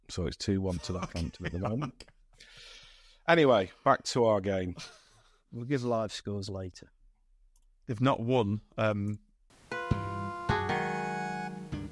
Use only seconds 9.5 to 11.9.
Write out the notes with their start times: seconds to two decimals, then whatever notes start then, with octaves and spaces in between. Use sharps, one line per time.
9.72 F4 B4
9.91 G2 E3 G3
10.49 F#2 D4 F#4 G#4
10.69 D#3 F#3 G#3 F#5 G#5
11.72 C#2 G2 D4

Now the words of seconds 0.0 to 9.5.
So it's two one to Northampton at the moment. Anyway, back to our game. We'll give live scores later. They've not won um,